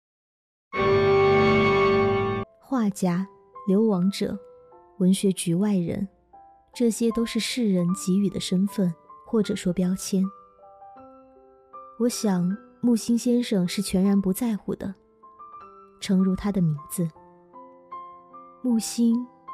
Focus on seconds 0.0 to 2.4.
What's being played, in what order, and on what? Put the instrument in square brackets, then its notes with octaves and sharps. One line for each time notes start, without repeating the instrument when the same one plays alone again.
[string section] G1 A2 G3 [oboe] C#6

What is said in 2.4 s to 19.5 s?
画家、流亡者、文学局外人，这些都是世人给予的身份。或者说标签，我想木心先生是全然不在乎的。诚如他的名字，木心，